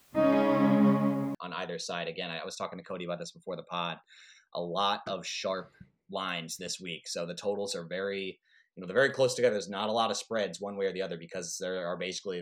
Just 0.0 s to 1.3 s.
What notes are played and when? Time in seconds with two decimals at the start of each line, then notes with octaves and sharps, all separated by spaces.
0.14 C#3 G#3 C#4 D#4
0.83 C#4